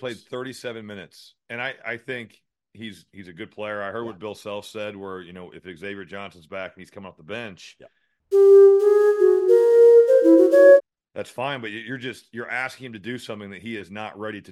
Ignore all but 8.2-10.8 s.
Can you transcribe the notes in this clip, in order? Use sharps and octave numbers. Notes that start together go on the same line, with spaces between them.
G4
G#4
F#4
A#4
C5
E4
F#4
C#5